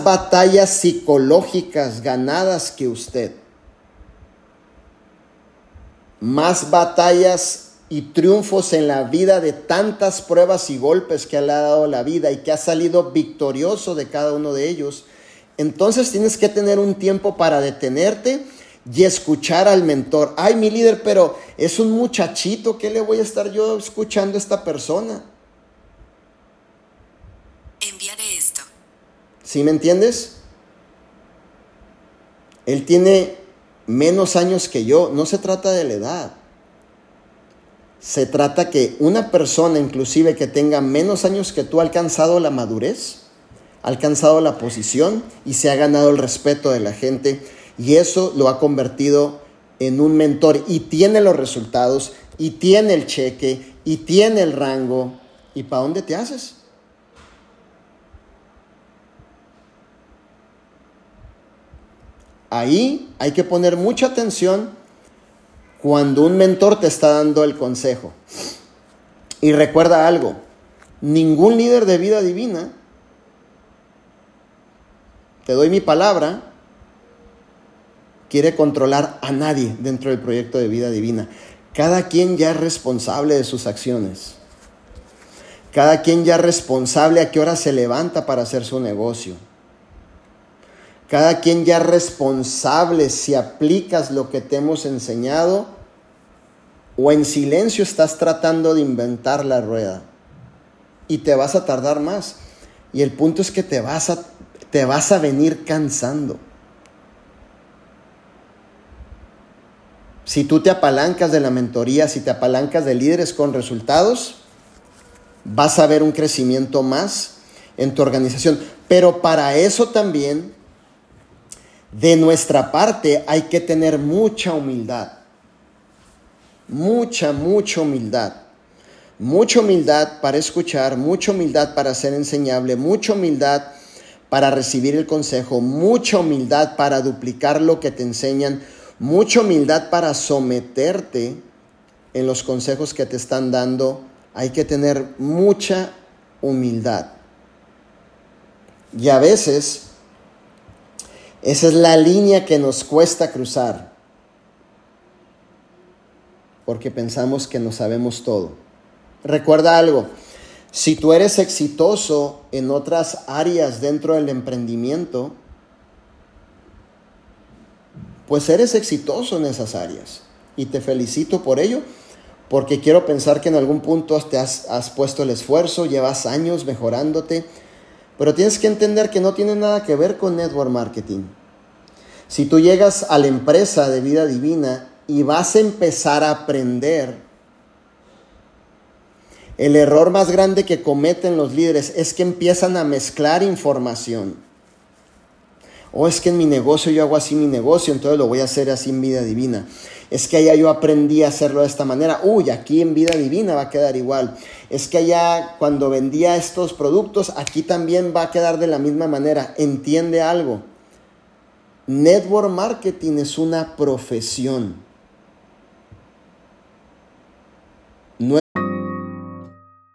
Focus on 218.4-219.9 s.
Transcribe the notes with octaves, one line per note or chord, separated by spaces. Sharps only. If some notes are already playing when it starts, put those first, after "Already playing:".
G2 F3 C4 C#6 D#6 A#6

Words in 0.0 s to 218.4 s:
batallas psicológicas ganadas que usted, más batallas y triunfos en la vida de tantas pruebas y golpes que le ha dado la vida y que ha salido victorioso de cada uno de ellos. Entonces tienes que tener un tiempo para detenerte y escuchar al mentor. Ay, mi líder, pero es un muchachito, ¿qué le voy a estar yo escuchando a esta persona? Enviaré esto. ¿Sí me entiendes? Él tiene menos años que yo. No se trata de la edad. Se trata que una persona, inclusive que tenga menos años que tú, ha alcanzado la madurez, ha alcanzado la posición y se ha ganado el respeto de la gente y eso lo ha convertido en un mentor y tiene los resultados y tiene el cheque y tiene el rango. ¿Y para dónde te haces? Ahí hay que poner mucha atención cuando un mentor te está dando el consejo. Y recuerda algo, ningún líder de vida divina, te doy mi palabra, quiere controlar a nadie dentro del proyecto de vida divina. Cada quien ya es responsable de sus acciones. Cada quien ya es responsable a qué hora se levanta para hacer su negocio. Cada quien ya es responsable si aplicas lo que te hemos enseñado o en silencio estás tratando de inventar la rueda. Y te vas a tardar más. Y el punto es que te vas a, te vas a venir cansando. Si tú te apalancas de la mentoría, si te apalancas de líderes con resultados, vas a ver un crecimiento más en tu organización. Pero para eso también, de nuestra parte, hay que tener mucha humildad. Mucha, mucha humildad. Mucha humildad para escuchar, mucha humildad para ser enseñable, mucha humildad para recibir el consejo, mucha humildad para duplicar lo que te enseñan, mucha humildad para someterte en los consejos que te están dando hay que tener mucha humildad. Y a veces esa es la línea que nos cuesta cruzar, porque pensamos que no sabemos todo. Recuerda algo, si tú eres exitoso en otras áreas dentro del emprendimiento, pues eres exitoso en esas áreas. Y te felicito por ello, porque quiero pensar que en algún punto te has, has puesto el esfuerzo, llevas años mejorándote, pero tienes que entender que no tiene nada que ver con network marketing. Si tú llegas a la empresa de vida divina y vas a empezar a aprender, el error más grande que cometen los líderes es que empiezan a mezclar información. O es que en mi negocio yo hago así mi negocio, entonces lo voy a hacer así en vida divina. Es que allá yo aprendí a hacerlo de esta manera. Uy, aquí en vida divina va a quedar igual. Es que allá cuando vendía estos productos, aquí también va a quedar de la misma manera. Entiende algo. Network marketing es una profesión. No